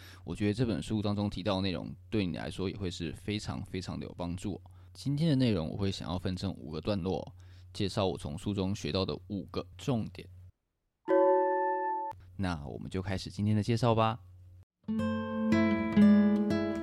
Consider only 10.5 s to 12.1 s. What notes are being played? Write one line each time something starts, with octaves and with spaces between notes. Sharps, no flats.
E4 F#4 C#5 A5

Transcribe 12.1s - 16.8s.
那我们就开始今天的介绍吧。